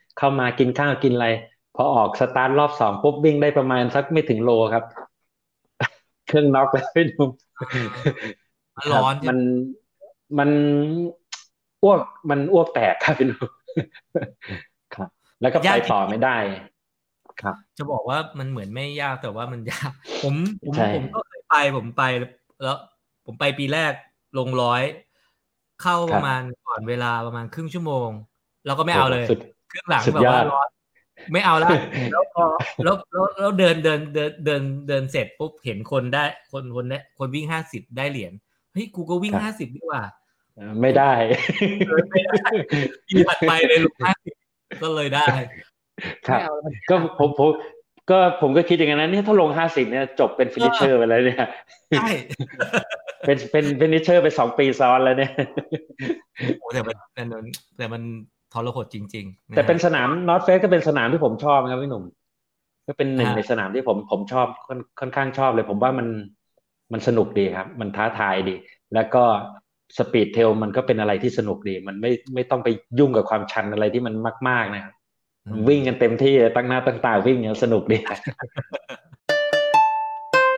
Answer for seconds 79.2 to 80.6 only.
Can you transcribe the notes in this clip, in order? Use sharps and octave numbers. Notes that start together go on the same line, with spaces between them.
D5
D5
A5
C5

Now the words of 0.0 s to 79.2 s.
เข้ามากินข้าวกินอะไรพอออกสตาร์ทรอบสองปุ๊บวิ่งได้ประมาณสักไม่ถึงโลครับเครื่องน็อกแล้วพี่หนุ่มมันร้อนครับมันมันอ้วกมันอ้วกแตกครับพี่หนุ่มครับแล้วก็ไปต่อไม่ได้ครับ จะบอกว่ามันเหมือนไม่ยากแต่ว่ามันยากผมผมใช่ผมก็เคยไปผมไปแล้วผมไปปีแรกลงร้อยเข้าประมาณก่อนเวลาประมาณครึ่งชั่วโมงแล้วก็ไม่เอาเลยสุดครึ่งหลังสุดแบบยอว่าดร้อนไม่เอาละแล้วพอแล้วแล้วแล้วเดินเดินเดินเดินเดินเสร็จปุ๊บเห็นคนได้คนคนเนี้ยคนวิ่งห้าสิบได้เหรียญเฮ้ยกูก็วิ่งห้าสิบดีกว่าไม่ได้เออไม่ได้ปีถัดไปเลยลงห้าสิบก็เลยได้ครับไม่เอาแล้วก็ผมผม ก็ผมก็คิดอย่างนั้นนี่ถ้าลงห้าสิบเนี่ยจบเป็น finisher ไปแล้วเนี่ย ใช่ เป็นเป็น finisher ไปสองปีซ้อนแล้วเนี่ย โอ้แต่มันแต่มันแต่มัน ทรหดจริงๆ แต่เป็นสนาม North Face ก็เป็นสนามที่ผมชอบนะครับพี่หนุ่ม ก็เป็นหนึ่งฮะในสนามที่ผมผมชอบค่อนค่อนข้างชอบเลย ผมว่ามันมันสนุกดีครับ มันท้าทายดีแล้วก็ speed trail มันก็เป็นอะไรที่สนุกดี มันไม่ไม่ต้องไป ยุ่งกับความชันอะไรที่มันมาก ๆ นะครับวิ่งกันเต็มที่ตั้งหน้าตั้งตาวิ่งเนี่ยสนุกดี